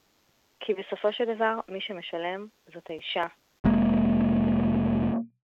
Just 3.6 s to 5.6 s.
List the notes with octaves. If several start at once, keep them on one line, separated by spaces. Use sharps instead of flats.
F1 G#3 A#3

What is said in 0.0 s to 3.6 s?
כי בסופו של דבר, מי שמשלם זאת האישה,